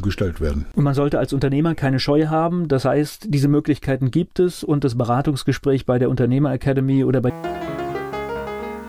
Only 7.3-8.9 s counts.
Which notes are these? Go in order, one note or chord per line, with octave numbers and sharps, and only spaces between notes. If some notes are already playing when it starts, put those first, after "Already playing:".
Already playing: E3
C#2 F4
F4
E4
C#3
F4
C#3
G4
C#2 G#4
A#4
C#2
G#4
A#3 G#4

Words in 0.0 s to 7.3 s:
gestellt werden. Und man sollte als Unternehmer keine Scheu haben. Das heißt, diese Möglichkeiten gibt es und das Beratungsgespräch bei der Unternehmer Academy oder bei